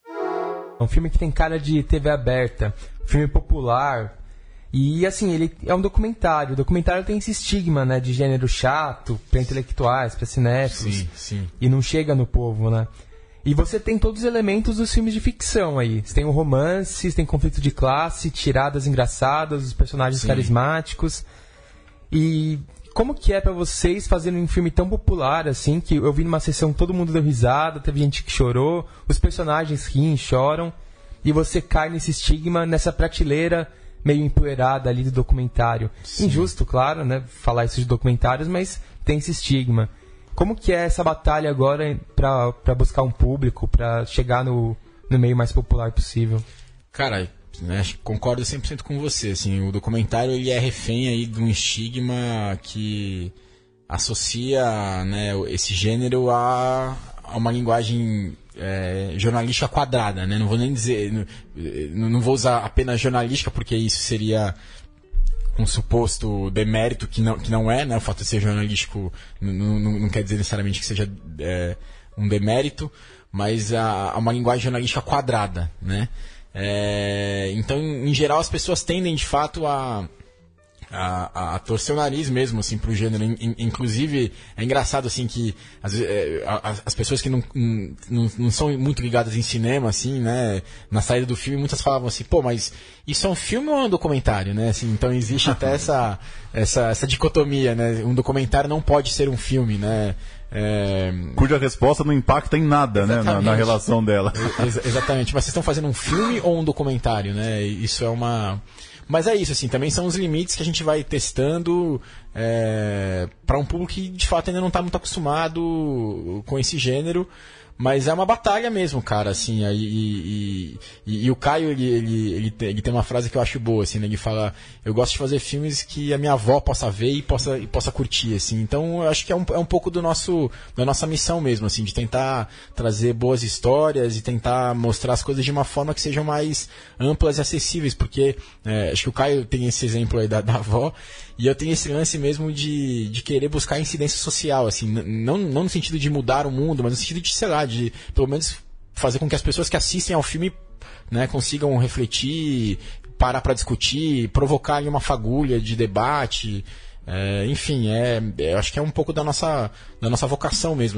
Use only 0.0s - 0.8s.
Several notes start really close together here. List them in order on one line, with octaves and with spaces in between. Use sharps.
A#4 E4 G#4 F#4 F3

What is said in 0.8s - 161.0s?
Um filme que tem cara de TV aberta, um filme popular. E assim, ele é um documentário. O documentário tem esse estigma, né, de gênero chato, para intelectuais, para cinéfilos. Sim, sim. E não chega no povo, né? E você tem todos os elementos dos filmes de ficção aí. Você tem o romance, você tem conflito de classe, tiradas engraçadas, os personagens sim. carismáticos. E como que é para vocês fazerem um filme tão popular assim, que eu vi numa sessão todo mundo deu risada, teve gente que chorou, os personagens riem, choram, e você cai nesse estigma, nessa prateleira meio empoeirada ali do documentário. Sim. Injusto, claro, né, falar isso de documentários, mas tem esse estigma. Como que é essa batalha agora para buscar um público, para chegar no, no meio mais popular possível? Cara, né? Concordo 100% com você. Assim, o documentário ele é refém aí de um estigma que associa né, esse gênero a, a uma linguagem é, jornalística quadrada. Né? Não vou nem dizer. Não, não vou usar apenas jornalística, porque isso seria um suposto demérito que não, que não é, né? O fato de ser jornalístico não, não, não quer dizer necessariamente que seja é, um demérito, mas a, a uma linguagem jornalística quadrada, né? É, então, em geral, as pessoas tendem de fato a, a, a, torcer o nariz mesmo, assim, pro gênero. inclusive, é engraçado, assim, que as, é, as, as pessoas que não, não, não, são muito ligadas em cinema, assim, né, na saída do filme, muitas falavam assim, pô, mas isso é um filme ou é um documentário, né? Assim, então existe até essa, essa, essa dicotomia, né? Um documentário não pode ser um filme, né? É... Cuja resposta não impacta em nada né, na, na, relação dela. Ex exatamente. Mas vocês estão fazendo um filme ou um documentário, né? Isso é uma. Mas é isso, assim, também são os limites que a gente vai testando é, para um público que de fato ainda não está muito acostumado com esse gênero. Mas é uma batalha mesmo, cara, assim, e, e, e, e o Caio, ele, ele, ele, tem, ele tem uma frase que eu acho boa, assim, né? ele fala, eu gosto de fazer filmes que a minha avó possa ver e possa, e possa curtir, assim, então eu acho que é um, é um pouco do nosso, da nossa missão mesmo, assim, de tentar trazer boas histórias e tentar mostrar as coisas de uma forma que sejam mais amplas e acessíveis, porque é, acho que o Caio tem esse exemplo aí da, da avó, e eu tenho esse lance mesmo de, de querer buscar incidência social, assim, não, não no sentido de mudar o mundo, mas no sentido de, sei lá, de pelo menos fazer com que as pessoas que assistem ao filme né, consigam refletir, parar para discutir, provocar uma fagulha de debate. É, enfim, é, é, acho que é um pouco da nossa, da nossa vocação mesmo,